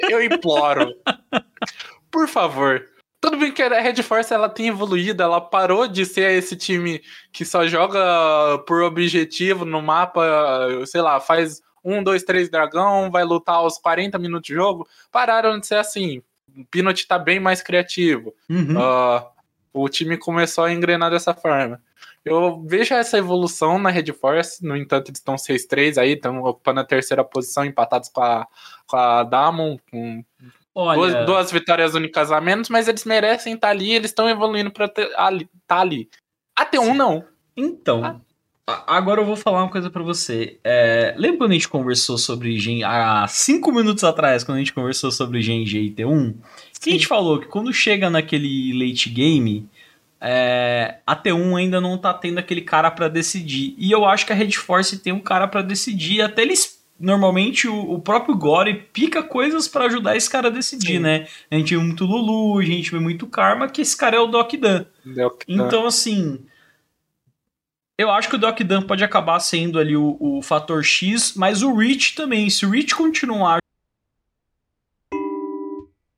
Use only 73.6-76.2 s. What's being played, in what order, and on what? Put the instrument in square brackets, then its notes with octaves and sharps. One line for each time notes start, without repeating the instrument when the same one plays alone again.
[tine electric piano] D4 D#4 G4 B5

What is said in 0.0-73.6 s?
eu imploro. Por favor. Tudo bem que a Red Force ela tem evoluído, ela parou de ser esse time que só joga por objetivo no mapa, sei lá, faz um, dois, três dragão, vai lutar aos 40 minutos de jogo. Pararam de ser assim. O Pinot tá bem mais criativo. Uhum. Ah, o time começou a engrenar dessa forma. Eu vejo essa evolução na Red Force, no entanto, eles estão 6-3 aí, estão ocupando a terceira posição, empatados com a, com a Damon, com Olha, duas, duas vitórias únicas a menos, mas eles merecem estar ali, eles estão evoluindo para estar ali, tá ali. A T1 Sim. não. então. a- Agora eu vou falar uma coisa pra você. É, lembra quando a gente conversou sobre Gen... Há cinco minutos atrás, quando a gente conversou sobre GNG e T1? Que a gente falou que quando chega naquele late game, é, a T1 ainda não tá tendo aquele cara pra decidir. E eu acho que a Red Force tem um cara pra decidir. Até eles. Normalmente o, o próprio Gore pica coisas pra ajudar esse cara a decidir, Sim. né? A gente vê muito Lulu, a gente vê muito Karma, que esse cara é o Doc Dan. Tá. Então, assim. Eu acho que o Doc Dan pode acabar sendo ali o, o fator X, mas o Rich também. Se o Rich continuar